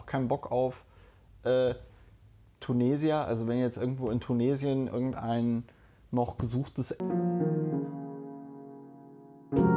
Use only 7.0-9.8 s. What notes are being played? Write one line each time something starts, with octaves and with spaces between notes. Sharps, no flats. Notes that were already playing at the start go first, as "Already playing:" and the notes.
Already playing: F#3 A#3
F3
D#3
C#3
C#3
C3 F3 G#3 C4 F#4 A#4